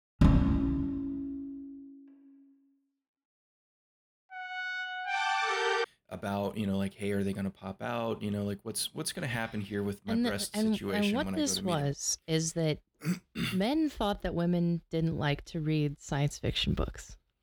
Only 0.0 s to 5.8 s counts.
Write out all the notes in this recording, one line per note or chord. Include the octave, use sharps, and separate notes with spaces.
C#4 E4
F#5
F#5 G5 A5 D6
G4 A4 A#4 G6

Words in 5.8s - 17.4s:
about you know like hey are they going to pop out you know like what's what's going to happen here with my and, the- breast and, situation and what when this I go to meet her? was is that men thought that women didn't like to read science fiction books.